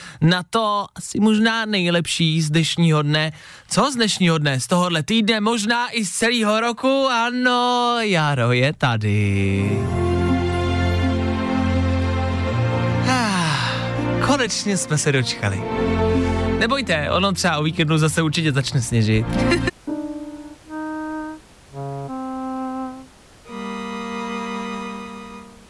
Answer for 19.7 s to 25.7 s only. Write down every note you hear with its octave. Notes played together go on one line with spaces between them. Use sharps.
D4 D#4
D#4
C#3
C4
G3 A#3 B5 D#6